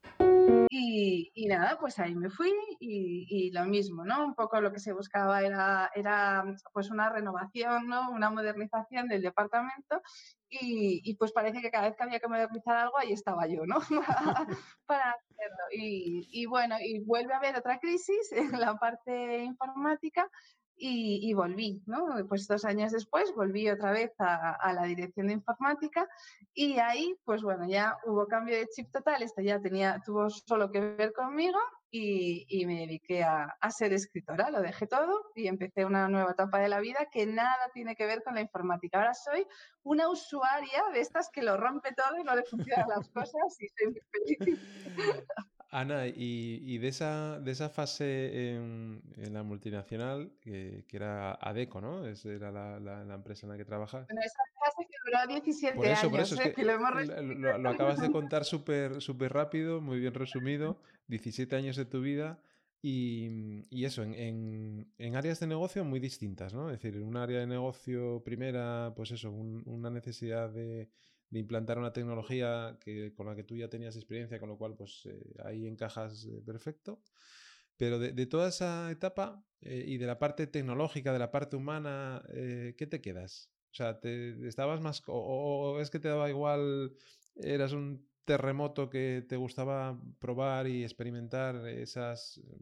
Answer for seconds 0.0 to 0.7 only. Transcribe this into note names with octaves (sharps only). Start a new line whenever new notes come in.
F#4
A#3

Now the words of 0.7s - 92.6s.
Y, nada, pues ahí me fui y, lo mismo, ¿no? Un poco lo que se buscaba era, era pues una renovación, ¿no? Una modernización del departamento y, pues parece que cada vez que había que modernizar algo, ahí estaba yo, ¿no? Para hacerlo. Y, bueno, y vuelve a haber otra crisis en la parte informática y, volví, ¿no? Pues dos años después volví otra vez a, la dirección de informática y ahí, pues bueno, ya hubo cambio de chip total, esto ya tenía, tuvo solo que ver conmigo y, me dediqué a, ser escritora, lo dejé todo y empecé una nueva etapa de la vida que nada tiene que ver con la informática. Ahora soy una usuaria de estas que lo rompe todo y no le funcionan las cosas y soy muy feliz. Ana, y, de, esa, de esa fase en, la multinacional, que, era ADECO, ¿no? Es, era la, empresa en la que trabajas. Bueno, esa fase que duró 17 años. Por eso, ¿eh? que, lo, acabas de contar súper súper rápido, muy bien resumido. 17 años de tu vida. Y, eso, en, en, áreas de negocio muy distintas, ¿no? Es decir, en un área de negocio primera, pues eso, una necesidad de de implantar una tecnología que, con la que tú ya tenías experiencia, con lo cual pues eh, ahí encajas eh, perfecto. Pero de, toda esa etapa eh, y de la parte tecnológica, de la parte humana, ¿qué te quedas? O sea, te, ¿estabas más... O, es que te daba igual, eras un terremoto que te gustaba probar y experimentar esas,